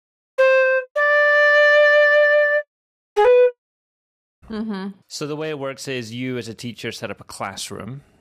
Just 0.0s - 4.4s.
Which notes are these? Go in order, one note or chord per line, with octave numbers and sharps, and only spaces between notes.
C5
D5
G#4
B4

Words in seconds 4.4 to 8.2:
Mm-hmm. So the way it works is you as a teacher set up a classroom